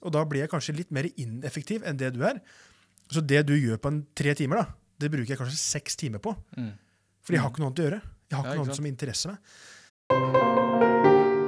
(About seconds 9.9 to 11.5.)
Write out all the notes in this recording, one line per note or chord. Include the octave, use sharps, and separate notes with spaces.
C3 C5
C5
A#3
C5
A#3
A#4
D3 G4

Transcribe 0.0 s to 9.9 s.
Og da blir jeg kanskje litt mer ineffektiv enn det du er. Så det du gjør på en tre timer, da, det bruker jeg kanskje seks timer på. Mm. Fordi jeg har ikke noe annet å gjøre. Jeg har Ja, ikke ikke noe som interesser meg.